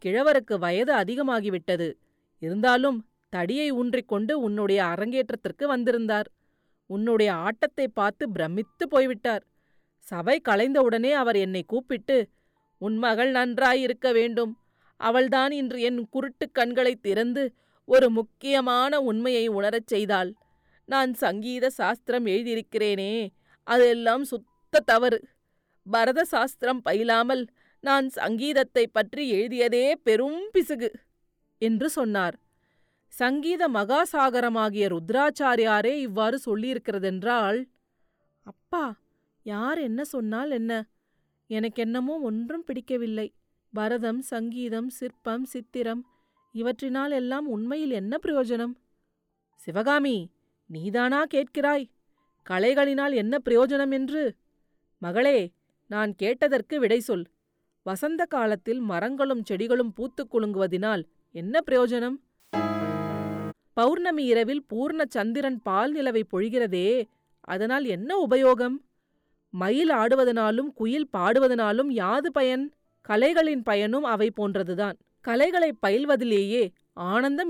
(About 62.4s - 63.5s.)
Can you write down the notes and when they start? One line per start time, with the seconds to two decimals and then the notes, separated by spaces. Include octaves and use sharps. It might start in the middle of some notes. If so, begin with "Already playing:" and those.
62.53 G#2 E4 G#4
62.81 D#3
63.10 G#2
63.37 D#3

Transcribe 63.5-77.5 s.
பௌர்ணமி இரவில் பூர்ண சந்திரன் பால் நிலவை பொழிகிறதே அதனால் என்ன உபயோகம்? மயில் ஆடுவதனாலும் குயில் பாடுவதனாலும் யாது பயன்? கலைகளின் பயனும் அவை போன்றதுதான். கலைகளை பயில்வதிலேயே ஆனந்தம்